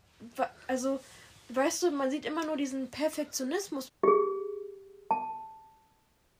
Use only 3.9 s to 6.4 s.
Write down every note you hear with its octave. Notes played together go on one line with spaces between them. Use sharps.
G4 G#4
A5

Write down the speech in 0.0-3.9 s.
wa- Also, weißt du, man sieht immer nur diesen Perfektionismus.